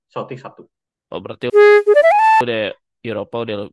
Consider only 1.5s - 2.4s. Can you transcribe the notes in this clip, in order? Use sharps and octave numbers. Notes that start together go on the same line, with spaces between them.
G#4
G#4
D5
E5
G#5
A5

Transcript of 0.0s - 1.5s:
Celtic 1. Oh berarti